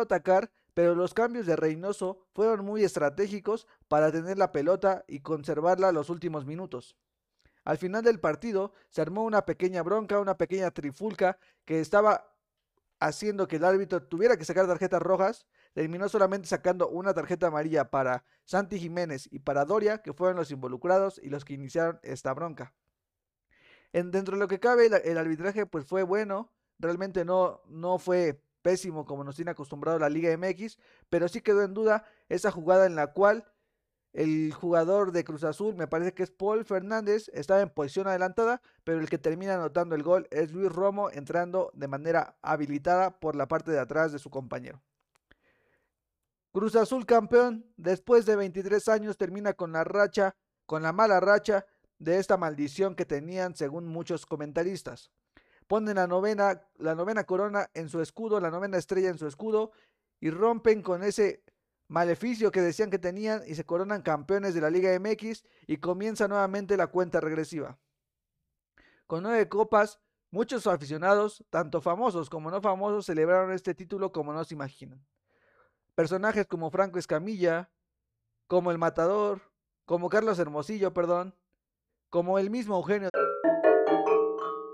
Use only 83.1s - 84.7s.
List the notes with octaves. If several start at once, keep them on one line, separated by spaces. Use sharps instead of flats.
G#4 A#4 B4 C#5
D#4 E4 E5
E4 G4 A4 C5 D#5 F5
D#4 E4 G#4 D5 G5 D6
G#4 A4 A#5 C#6
C#6 D#6